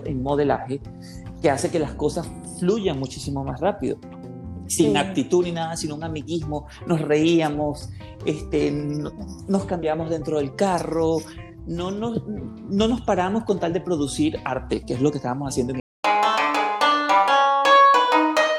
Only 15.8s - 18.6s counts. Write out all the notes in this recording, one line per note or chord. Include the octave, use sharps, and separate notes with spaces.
G#3
A3
D3
G#3
D4
G3
C#4
C#5
B4
D#4
D#5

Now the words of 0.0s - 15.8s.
en modelaje que hace que las cosas fluyan muchísimo más rápido. Sin Sí. actitud ni nada, sino un amiguismo. Nos reíamos, este, no- nos cambiamos dentro del carro, no nos, no nos paramos con tal de producir arte, que es lo que estábamos haciendo en